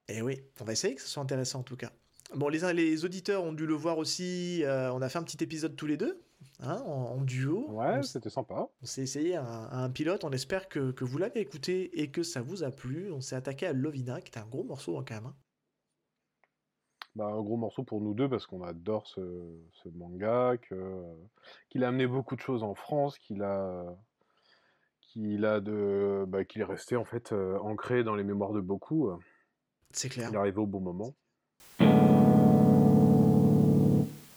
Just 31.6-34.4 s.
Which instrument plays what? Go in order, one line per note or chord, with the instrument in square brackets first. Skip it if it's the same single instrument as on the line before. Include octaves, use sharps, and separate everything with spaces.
[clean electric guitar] F#2 A2 D3 G3 G#3 B3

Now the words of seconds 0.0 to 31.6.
Eh oui, on va essayer que ce soit intéressant en tout cas. Bon, les, les auditeurs ont dû le voir aussi. Euh, on a fait un petit épisode tous les deux, hein, en, duo. Ouais, c'était sympa. On s'est essayé à, un pilote. On espère que, que vous l'avez écouté et que ça vous a plu. On s'est attaqué à Lovina, qui était un gros morceau hein, quand même. Hein. Bah, un gros morceau pour nous deux parce qu'on adore ce, ce manga, que, qu'il a amené beaucoup de choses en France, qu'il a, qu'il a de, bah, qu'il est resté en fait euh, ancré dans les mémoires de beaucoup. C'est clair. Il est arrivé au bon moment.